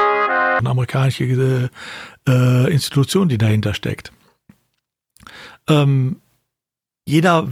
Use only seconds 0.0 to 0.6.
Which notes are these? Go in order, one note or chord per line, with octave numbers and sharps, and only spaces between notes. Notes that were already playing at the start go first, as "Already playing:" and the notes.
Already playing: G#3 C#4 G#4
C4 F4 C5 D#5 F#5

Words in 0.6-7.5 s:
eine amerikanische äh, Institution, die dahinter steckt. Ähm, jeder